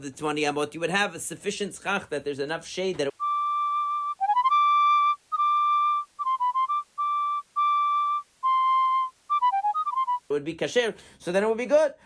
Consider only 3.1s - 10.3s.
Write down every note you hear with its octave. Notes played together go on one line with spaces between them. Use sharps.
D6
G5
G#5
B5
C6
D6
D#6
D6
D6
C6
B5
C6
D6
D6
D6
C6
D6
B5
G5
G#5
D#6
D6
B5
C6
B5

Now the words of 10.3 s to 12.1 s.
would be kasher. So then it would be good.